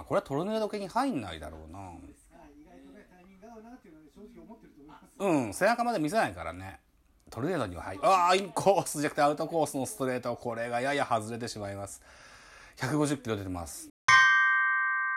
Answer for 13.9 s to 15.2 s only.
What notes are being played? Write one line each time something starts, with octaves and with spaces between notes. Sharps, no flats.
C6 D6 G6 A#6 C7 C#7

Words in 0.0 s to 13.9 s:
これはトルネード系に入んないだろうな。うん、背中まで見せないからね。トルネードには入る。ああ、インコースじゃなくてアウトコースのストレート。これがやや外れてしまいます。150キロ出てます。